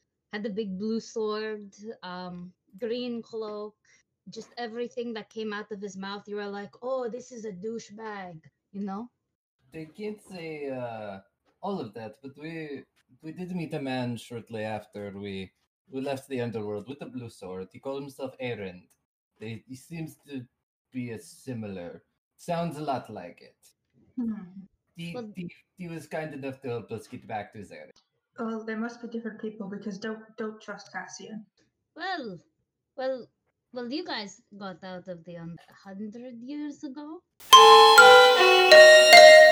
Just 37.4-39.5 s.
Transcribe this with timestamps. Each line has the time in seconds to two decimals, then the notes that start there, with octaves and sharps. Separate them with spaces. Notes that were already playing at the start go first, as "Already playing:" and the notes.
37.53 A4 G#5 C6
37.98 B4 G5 F6
38.37 F#4
38.72 D#5 F6 A#6
39.13 D#5 F5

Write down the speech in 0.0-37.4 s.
had the big blue sword, um, green cloak, just everything that came out of his mouth. You were like, oh, this is a douchebag, you know. they can't say uh, all of that, but we we did meet a man shortly after we we left the underworld with a blue sword. He called himself Erend. They, he seems to be a similar. Sounds a lot like it. Hmm. He, Well- he, he was kind enough to help us get back to Zara. Well, there must be different people because don't don't trust Cassian. Well, well, well. You guys got out of the un- hundred years ago.